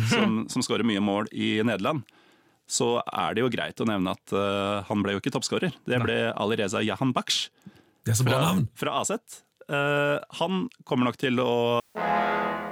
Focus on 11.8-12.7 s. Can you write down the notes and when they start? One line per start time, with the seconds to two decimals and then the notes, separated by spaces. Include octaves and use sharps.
11.96 E2 F3 G#3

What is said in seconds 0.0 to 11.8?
som, som skårer mye mål i Nederland, så er det jo greit å nevne at uh, han ble jo ikke toppskårer. Det ble Alireza Jahan Baksh fra, fra Aset. Uh, han kommer nok til å